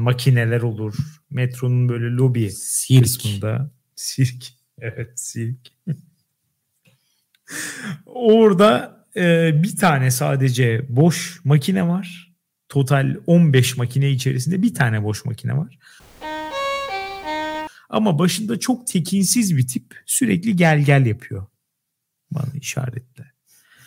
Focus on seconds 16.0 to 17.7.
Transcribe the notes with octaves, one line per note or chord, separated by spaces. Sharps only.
D#4
C#5
G4
D#4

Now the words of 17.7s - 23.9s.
Ama başında çok tekinsiz bir tip sürekli gel gel yapıyor bana işaretle.